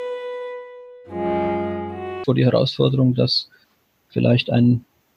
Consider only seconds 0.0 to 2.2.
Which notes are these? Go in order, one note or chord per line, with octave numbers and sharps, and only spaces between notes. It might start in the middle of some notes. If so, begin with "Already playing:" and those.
Already playing: B4
F#2 F3 G#3
F#4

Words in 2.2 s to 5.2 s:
vor die Herausforderung, dass vielleicht ein,